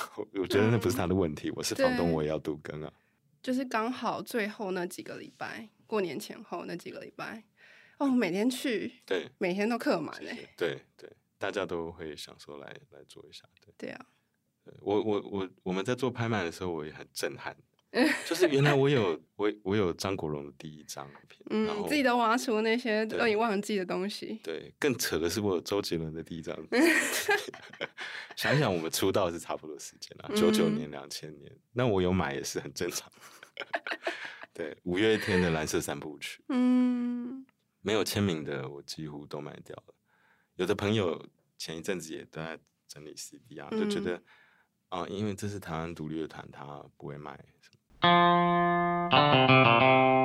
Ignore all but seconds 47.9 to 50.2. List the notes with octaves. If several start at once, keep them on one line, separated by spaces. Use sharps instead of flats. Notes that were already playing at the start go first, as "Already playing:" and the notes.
F3
C3
D3
C3
C3
A#2
C3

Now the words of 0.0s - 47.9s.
的，我觉得那不是他的问题，嗯、我是房东，我也要度更啊。就是刚好最后那几个礼拜，过年前后那几个礼拜，哦，每天去，对，每天都客满哎，对对，大家都会想说来来做一下，对，对啊，对我我我我们在做拍卖的时候，我也很震撼。就是原来我有 我我有张国荣的第一张片，嗯，自己都挖出那些让你忘记的东西。对，更扯的是我有周杰伦的第一张。想想我们出道是差不多时间啊，九九年、两千年，那我有买也是很正常。对，五月天的蓝色三部曲，嗯，没有签名的我几乎都买掉了。有的朋友前一阵子也都在整理 CD 啊，就觉得 啊、嗯呃，因为这是台湾独立乐团，他不会卖什么。